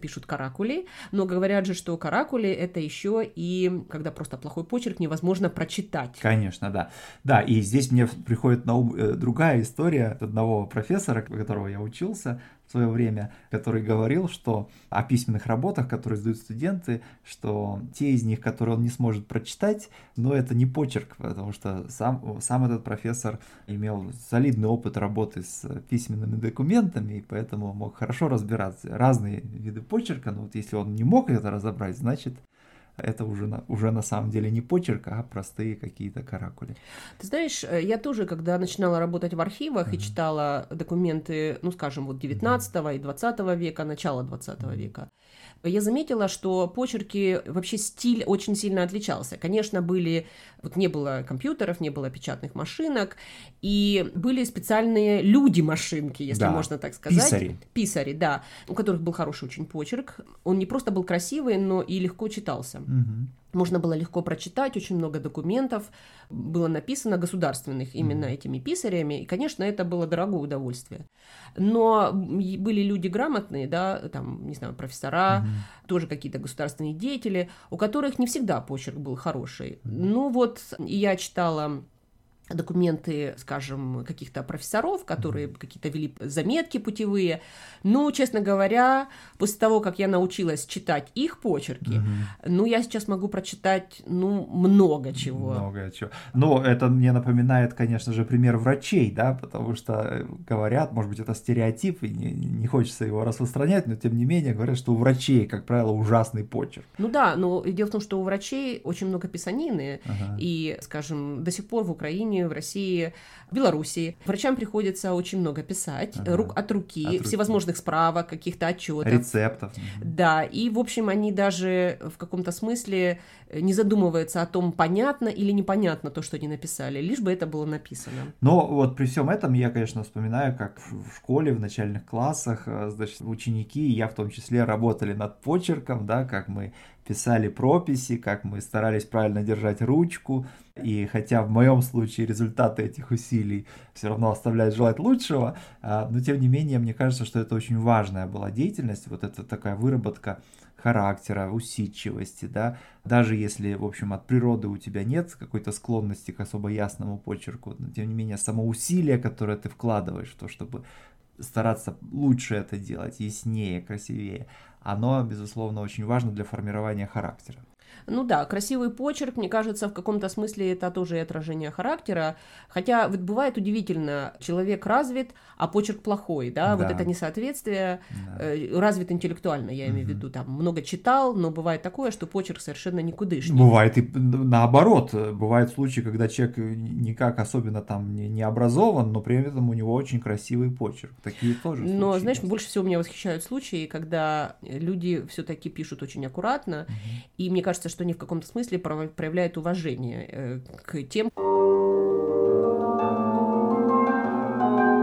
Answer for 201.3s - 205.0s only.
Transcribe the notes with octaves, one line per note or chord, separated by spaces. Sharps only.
G2 A#5
G3
G2
D#3
G2
G2
A2
A#3
A#3
A2 A5
A2
A#3
B2
C4
C4
C4 G5
B2
B2
G#3 F#5
B2 G5